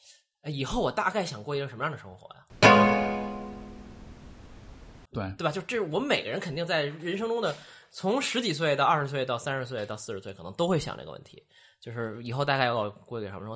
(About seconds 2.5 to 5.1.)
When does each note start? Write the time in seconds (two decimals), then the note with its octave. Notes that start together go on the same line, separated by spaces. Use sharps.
2.63 G#3 B3 F4 C#5